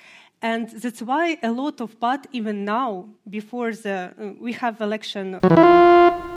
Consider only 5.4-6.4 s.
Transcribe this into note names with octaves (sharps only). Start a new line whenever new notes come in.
F#3
E3
E4
F4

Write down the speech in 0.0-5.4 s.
And that's why a lot of part, even now, before the uh, we have election